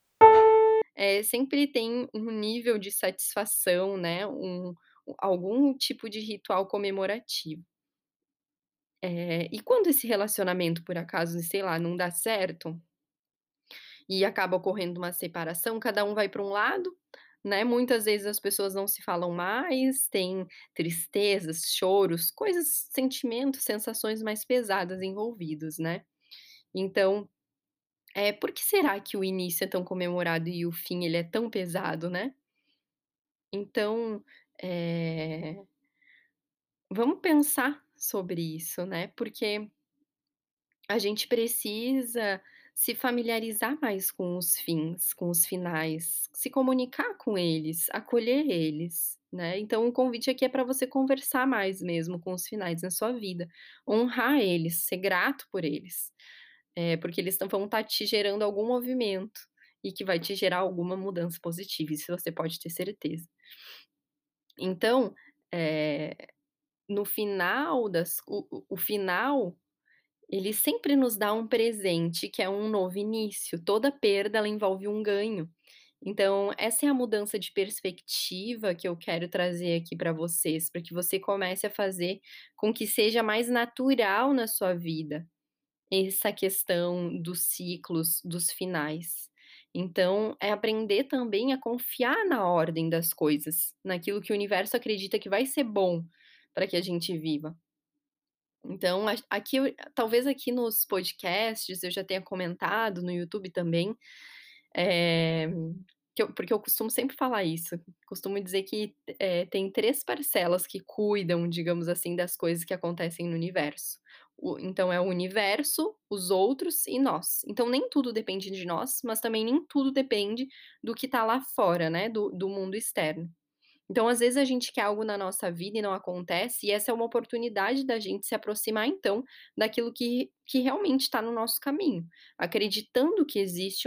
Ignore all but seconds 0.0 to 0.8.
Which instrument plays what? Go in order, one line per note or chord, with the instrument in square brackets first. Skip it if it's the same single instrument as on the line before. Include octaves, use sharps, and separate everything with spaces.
[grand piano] A4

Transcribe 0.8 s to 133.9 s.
é, sempre tem um nível de satisfação, né? Um, algum tipo de ritual comemorativo. É, e quando esse relacionamento, por acaso, sei lá, não dá certo, e acaba ocorrendo uma separação, cada um vai para um lado, né? Muitas vezes as pessoas não se falam mais, tem tristezas, choros, coisas, sentimentos, sensações mais pesadas envolvidos, né? Então, é, por que será que o início é tão comemorado e o fim ele é tão pesado, né? Então, é... Vamos pensar sobre isso, né? Porque a gente precisa se familiarizar mais com os fins, com os finais, se comunicar com eles, acolher eles, né? Então o convite aqui é para você conversar mais mesmo com os finais na sua vida, honrar eles, ser grato por eles, é, porque eles vão estar tá te gerando algum movimento e que vai te gerar alguma mudança positiva, isso você pode ter certeza. Então, é, no final das, o, o final ele sempre nos dá um presente que é um novo início. Toda perda ela envolve um ganho. Então, essa é a mudança de perspectiva que eu quero trazer aqui para vocês, para que você comece a fazer com que seja mais natural na sua vida essa questão dos ciclos, dos finais. Então, é aprender também a confiar na ordem das coisas, naquilo que o universo acredita que vai ser bom para que a gente viva. Então, aqui talvez aqui nos podcasts eu já tenha comentado, no YouTube também, que eu porque eu costumo sempre falar isso, costumo dizer que, eh, tem 3 parcelas que cuidam, digamos assim, das coisas que acontecem no universo. O então é o universo, os outros e nós. Então nem tudo depende de nós, mas também nem tudo depende do que tá lá fora, né, do do mundo externo. Então, às vezes, a gente quer algo na nossa vida e não acontece, e essa é uma oportunidade da gente se aproximar então, daquilo que que realmente tá no nosso caminho, acreditando que existe